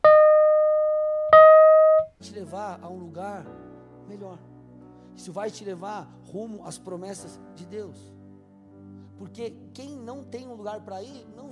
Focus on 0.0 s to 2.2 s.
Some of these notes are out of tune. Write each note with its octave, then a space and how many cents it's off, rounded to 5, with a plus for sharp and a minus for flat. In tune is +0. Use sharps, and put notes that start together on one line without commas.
D#5 -25
D#5 +15